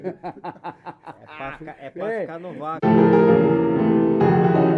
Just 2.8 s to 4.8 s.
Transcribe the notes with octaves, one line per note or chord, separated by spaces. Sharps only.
A2 F3 A3 G4 A4
G#4 A#4
G#4 A#4
E2 C#3 F#3 A#3
C3 E3 A3
F2 C3 D#3 F#4 G#4
E4 F#4
C#4 D#4